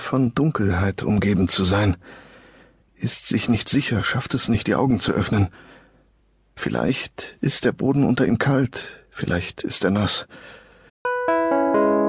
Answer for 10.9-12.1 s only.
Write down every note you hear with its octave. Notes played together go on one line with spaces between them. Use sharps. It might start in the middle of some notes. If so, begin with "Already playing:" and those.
B4
E4
C#4
G#3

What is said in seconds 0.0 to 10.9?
von Dunkelheit umgeben zu sein, ist sich nicht sicher, schafft es nicht, die Augen zu öffnen. Vielleicht ist der Boden unter ihm kalt, vielleicht ist er nass.